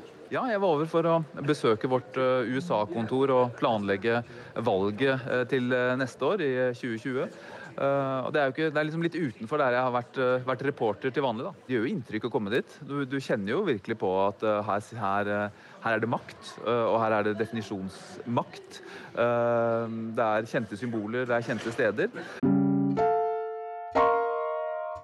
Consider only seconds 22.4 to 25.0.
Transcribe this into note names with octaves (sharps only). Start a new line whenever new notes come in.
C#3 G3
A4 F5
A#4 D#5 F5 A#5 C6 C#6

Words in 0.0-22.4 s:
Ja, jeg var over for å besøke vårt uh, USA-kontor og planlegge valget til neste år, i 2020. Uh, og Det er jo ikke, det er liksom litt utenfor der jeg har vært, vært reporter til vanlig. da. Det gjør jo inntrykk å komme dit. Du, du kjenner jo virkelig på at her, her, her, er det makt, og her er det definisjonsmakt. Det er kjente symboler, det er kjente steder.